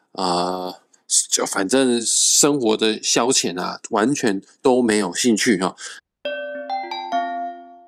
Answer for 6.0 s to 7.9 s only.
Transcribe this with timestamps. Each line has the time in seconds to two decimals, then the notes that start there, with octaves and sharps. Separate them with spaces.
6.25 C4 D5
6.55 C4
6.70 G5
6.83 F4
6.91 A5
7.12 C4 F5